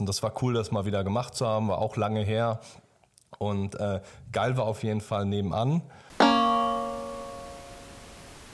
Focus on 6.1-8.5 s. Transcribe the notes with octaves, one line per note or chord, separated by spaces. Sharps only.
A#3 C#4